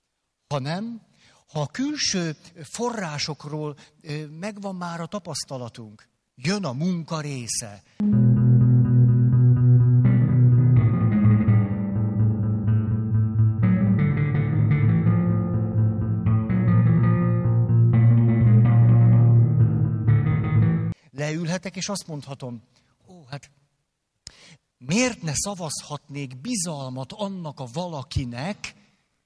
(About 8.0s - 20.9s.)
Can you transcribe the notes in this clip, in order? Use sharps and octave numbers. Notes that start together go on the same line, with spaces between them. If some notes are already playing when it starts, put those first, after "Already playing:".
Already playing: G#3
B2
B2
B2
B2
B2
B2
B2
B2
B2 G3
D#3
B2
B2
D#3
A2 D#3
F3
A2
G#3
A2
G#3
G#3
A2 G3
A2
A2
A2
A2
A2
A2
A2
A2
A2 F#3
G3
A2
D3
A2
D3
A2 D3
D#3
A2
D3
A2
E3
A2 F3
A2
A2
A2
A2
A2
A#2 F#3
F3
A#2
E3
A#2
F3
A#2
A#2
A#2
A#2 A3
A#3
A#2
A3
A#2
G#3
A#2 G3
F#3
A#2
F#3
A#2
D#3
A2 D#3
A2
A2
A2 D3
D#3
A2
D#3
A2
E3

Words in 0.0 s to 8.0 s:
Hanem, ha a külső forrásokról megvan már a tapasztalatunk, jön a munka része,